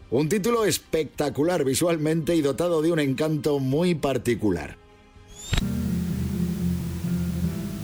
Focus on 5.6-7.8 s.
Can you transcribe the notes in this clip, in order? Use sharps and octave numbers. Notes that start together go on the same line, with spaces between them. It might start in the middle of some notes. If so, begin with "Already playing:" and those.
F1 E2 C3 G3 A#3
F3 G#3
F1 E2 C3 E3 G3
F3 G#3
F1 E2 C3 F3
E3
F1 E2 C3 F3
G3
F3
E3 G3
G#1 G#2